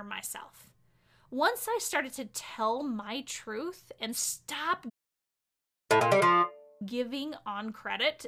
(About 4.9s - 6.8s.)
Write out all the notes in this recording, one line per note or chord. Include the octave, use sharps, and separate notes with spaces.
A2
A#2
G3
F3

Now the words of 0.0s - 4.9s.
myself, once I started to tell my truth and stop